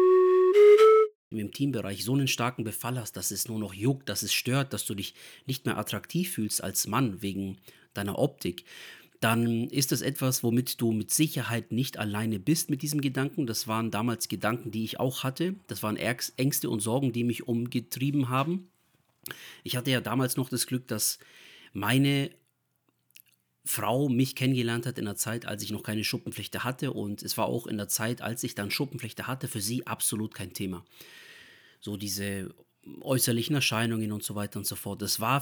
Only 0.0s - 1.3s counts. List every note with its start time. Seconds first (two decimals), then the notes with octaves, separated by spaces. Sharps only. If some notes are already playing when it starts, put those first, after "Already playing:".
Already playing: F#4
0.53 G#4
0.78 A4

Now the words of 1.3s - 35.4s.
im Teambereich so einen starken Befall hast, dass es nur noch juckt, dass es stört, dass du dich nicht mehr attraktiv fühlst als Mann wegen deiner Optik, dann ist das etwas, womit du mit Sicherheit nicht alleine bist mit diesem Gedanken. Das waren damals Gedanken, die ich auch hatte. Das waren Ängste und Sorgen, die mich umgetrieben haben. Ich hatte ja damals noch das Glück, dass meine Frau mich kennengelernt hat in der Zeit, als ich noch keine Schuppenflechte hatte. Und es war auch in der Zeit, als ich dann Schuppenflechte hatte, für sie absolut kein Thema. So diese äußerlichen Erscheinungen und so weiter und so fort. Das war